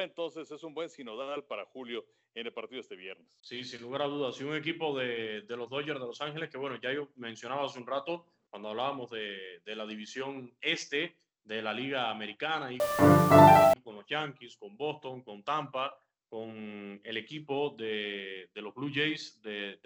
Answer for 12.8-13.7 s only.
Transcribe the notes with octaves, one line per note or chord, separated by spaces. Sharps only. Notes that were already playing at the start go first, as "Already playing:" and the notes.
Already playing: D5
G2 D3 F3
G2 D3 F3 E5
A5
G5
E5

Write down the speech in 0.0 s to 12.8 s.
Entonces es un buen sinodal para Julio en el partido este viernes. Sí, sin lugar a dudas. Y un equipo de, de, los Dodgers de Los Ángeles, que bueno, ya yo mencionaba hace un rato cuando hablábamos de, de, la división este de la Liga Americana, y